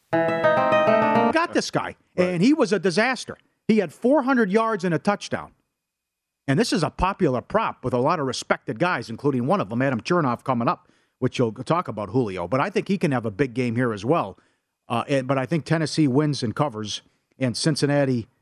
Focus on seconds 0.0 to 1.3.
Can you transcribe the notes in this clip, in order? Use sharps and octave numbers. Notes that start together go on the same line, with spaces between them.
E3
E5
D#4
C4
D#5
A3
D4
A#3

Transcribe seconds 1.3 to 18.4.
got this guy. Right. And he was a disaster. He had 400 yards and a touchdown. And this is a popular prop with a lot of respected guys, including one of them, Adam Chernoff, coming up, which you'll talk about Julio. But I think he can have a big game here as well. Uh, and, but I think Tennessee wins and covers, and Cincinnati,